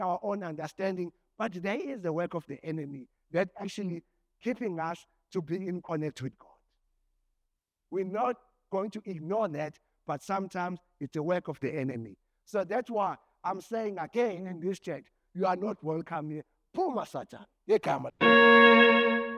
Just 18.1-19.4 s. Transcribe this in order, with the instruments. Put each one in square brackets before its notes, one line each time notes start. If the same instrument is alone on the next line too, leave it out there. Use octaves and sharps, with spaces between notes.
[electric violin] A#3 C#5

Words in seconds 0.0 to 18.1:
our own understanding, but there is the work of the enemy that actually keeping us to be in connect with God. We're not going to ignore that, but sometimes it's the work of the enemy. So that's why I'm saying again in this church, you are not welcome here. Puma Satan ah, igama